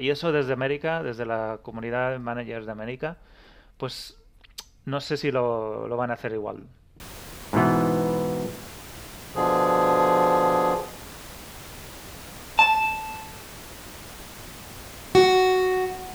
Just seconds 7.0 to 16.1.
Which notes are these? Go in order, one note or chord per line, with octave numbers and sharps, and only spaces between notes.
G#2 B2 E3 B3
B2 D3 F3 G#4
A5
F#4